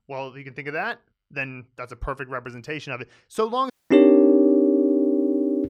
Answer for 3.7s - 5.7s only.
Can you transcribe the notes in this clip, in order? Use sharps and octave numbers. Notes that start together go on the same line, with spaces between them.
C4 D4 D#4 G4 A#4 C#5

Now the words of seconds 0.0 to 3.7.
Well, you can think of that then that's a perfect representation of it, so long